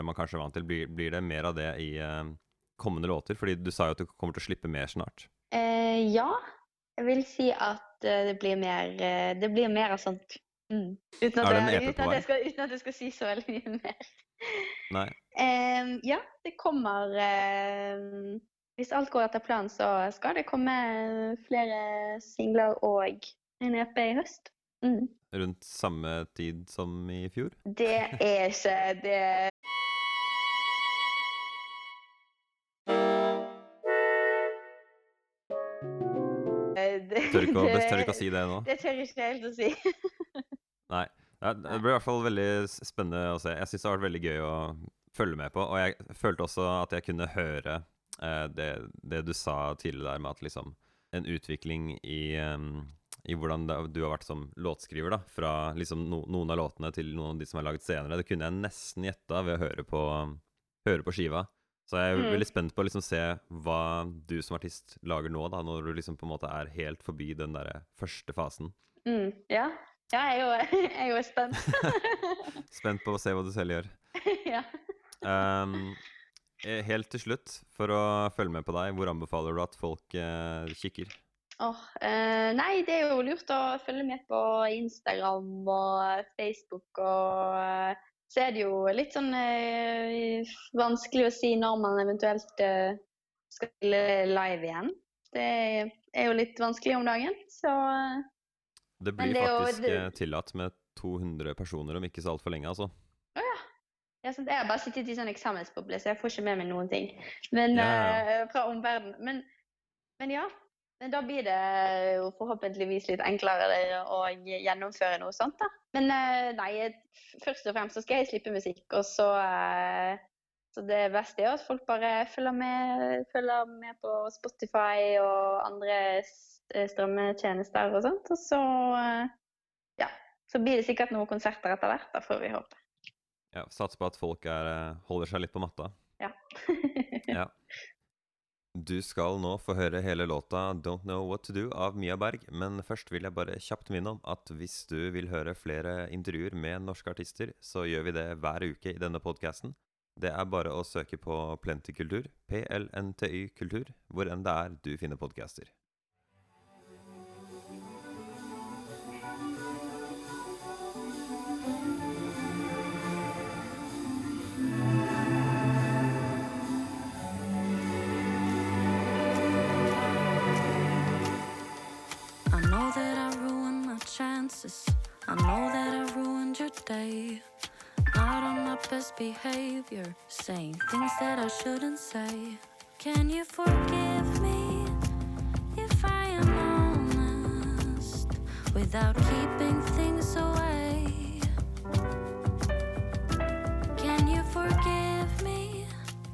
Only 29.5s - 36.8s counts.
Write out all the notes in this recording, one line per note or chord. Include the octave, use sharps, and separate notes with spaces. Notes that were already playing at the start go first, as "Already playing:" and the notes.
B5 C#6
G3 A#3 E4
F#4 A4 B4 D#5
G#4 C#5 D#5
C#3 F#4
B2 A#3 F4 F#4 F#5
B3 C4 D#4 G4 C5
F#3 F4 A4 E5